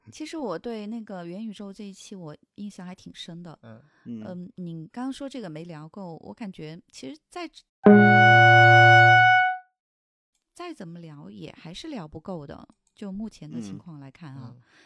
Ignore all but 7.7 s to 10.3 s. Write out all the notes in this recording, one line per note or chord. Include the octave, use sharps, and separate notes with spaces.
A#2 G#3 F#5